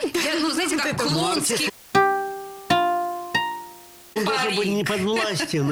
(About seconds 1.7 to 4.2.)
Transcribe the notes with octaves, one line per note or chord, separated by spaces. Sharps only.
G4
F4
A#5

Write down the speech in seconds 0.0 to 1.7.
я, ну, знаете, как клоунский